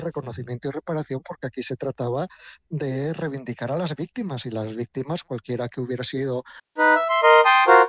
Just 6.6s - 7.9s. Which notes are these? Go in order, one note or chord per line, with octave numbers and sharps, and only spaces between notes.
D#4 B4
E5
E5 C6
A#4 D#5 C6
G5 A5 C6 D#6
F4 F#4 A#4 C5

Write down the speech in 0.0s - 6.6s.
reconocimiento y reparación porque aquí se trataba de reivindicar a las víctimas y las víctimas, cualquiera que hubiera sido